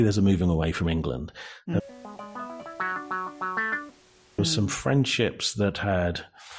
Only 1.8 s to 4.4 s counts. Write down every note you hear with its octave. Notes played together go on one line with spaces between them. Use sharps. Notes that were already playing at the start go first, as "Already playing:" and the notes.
Already playing: C#5
B3
G#3
G#3 D5
B3 E5
E4
D5
E4
F#3 F#4
D4
F#3
D4
F#3
A3
D4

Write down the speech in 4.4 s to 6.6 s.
was some friendships that had